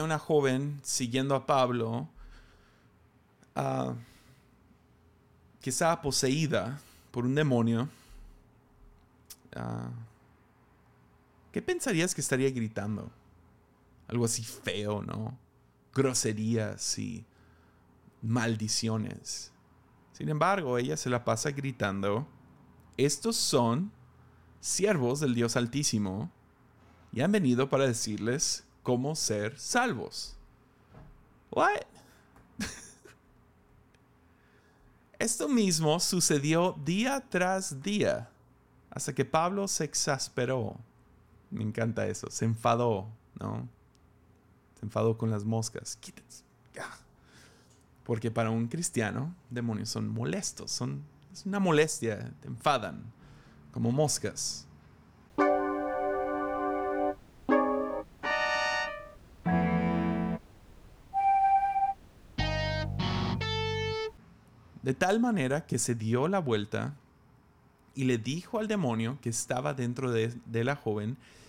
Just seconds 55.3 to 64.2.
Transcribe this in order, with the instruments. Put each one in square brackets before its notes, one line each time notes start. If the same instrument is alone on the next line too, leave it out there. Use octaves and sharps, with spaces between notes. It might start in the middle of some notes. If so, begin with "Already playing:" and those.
[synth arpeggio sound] D4 G4 C5 D5 F#5
C4 D#4 G#4 C#5 D5
[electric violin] D5 D#5 [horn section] F#5 A5 A#5
[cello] E2 E3 [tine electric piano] F3 F#5 G#6 [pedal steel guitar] A3 E4
[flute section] G5
[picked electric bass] G1 [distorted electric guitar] D#4
[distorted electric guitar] A#2 F#3
A4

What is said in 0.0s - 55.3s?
una joven siguiendo a Pablo que estaba poseída por un demonio, uh, ¿qué pensarías que estaría gritando? Algo así feo, ¿no? Groserías y maldiciones. Sin embargo, ella se la pasa gritando, estos son siervos del Dios Altísimo y han venido para decirles cómo ser salvos. What? Esto mismo sucedió día tras día hasta que Pablo se exasperó. Me encanta eso, se enfadó, ¿no? Se enfadó con las moscas. Quítense. Porque para un cristiano, demonios son molestos, son, es una molestia, te enfadan, como moscas.